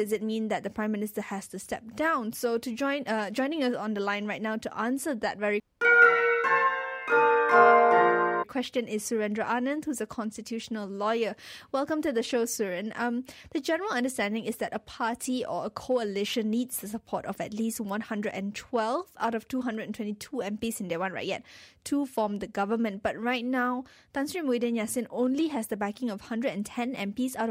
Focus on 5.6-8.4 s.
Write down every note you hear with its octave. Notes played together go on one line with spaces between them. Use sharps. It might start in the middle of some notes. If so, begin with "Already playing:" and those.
A#4 F#5
E5 A#5
C5 A5 A#5
D4 A#4 D#6
G#3 A#3 C6
F3 A#5